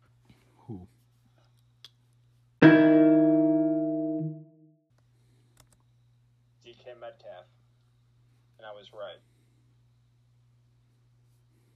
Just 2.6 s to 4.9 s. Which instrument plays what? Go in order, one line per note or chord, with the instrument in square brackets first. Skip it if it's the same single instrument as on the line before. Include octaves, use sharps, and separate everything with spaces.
[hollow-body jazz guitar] D#3 E4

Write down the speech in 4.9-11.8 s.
DK Metcalf. And I was right.